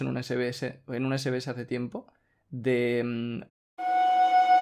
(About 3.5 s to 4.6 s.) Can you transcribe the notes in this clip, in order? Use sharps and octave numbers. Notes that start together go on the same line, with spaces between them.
F#5